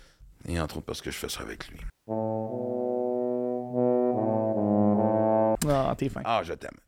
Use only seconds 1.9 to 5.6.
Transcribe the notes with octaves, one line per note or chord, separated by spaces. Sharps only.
A2
B2
B2
A2
G#2
A2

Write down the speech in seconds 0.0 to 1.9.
Et entre autres parce que je fais ça avec lui.